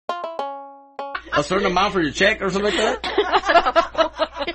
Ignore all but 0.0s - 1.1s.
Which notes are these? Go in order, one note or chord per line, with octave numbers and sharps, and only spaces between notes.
F4
E4
C#4
C#4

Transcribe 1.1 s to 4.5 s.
a certain amount for your check or something like that.